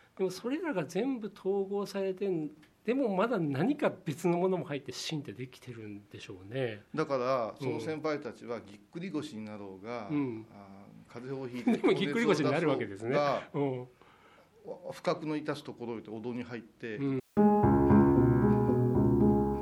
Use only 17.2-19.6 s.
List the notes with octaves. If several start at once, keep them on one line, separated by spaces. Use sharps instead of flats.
G#3
C#2
C#2
B2
G#3
B2
C#2
G#3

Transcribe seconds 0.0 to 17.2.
でもそれらが全部統合されてんでもまだ何か別のものも入って芯ってできてるんでしょうね。だからその先輩たちはぎっくり腰になろうが、うん。あー風邪をひいてでもぎっくり腰になるわけですね。がうん不覚の致すところへとお堂に入ってうん。